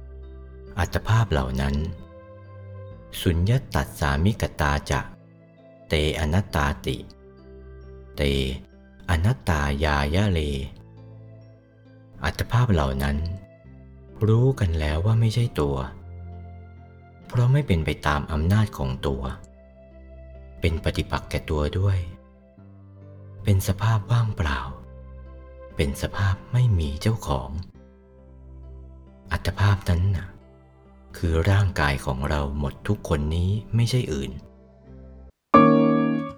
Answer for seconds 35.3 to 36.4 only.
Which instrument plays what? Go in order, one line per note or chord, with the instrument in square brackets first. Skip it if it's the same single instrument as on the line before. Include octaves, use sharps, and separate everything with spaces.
[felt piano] D#3 A#3 C#4 [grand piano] C#5 D6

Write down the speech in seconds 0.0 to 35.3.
อัตภาพเหล่านั้นสุญญตัดสามิกตาจะเตอนัตตาติเตอนัตตายายะเลอัตภาพเหล่านั้นรู้กันแล้วว่าไม่ใช่ตัวเพราะไม่เป็นไปตามอำนาจของตัวเป็นปฏิปักษ์แก่ตัวด้วยเป็นสภาพว่างเปล่าเป็นสภาพไม่มีเจ้าของอัตภาพนั้นนะคือร่างกายของเราหมดทุกคนนี้ไม่ใช่อื่น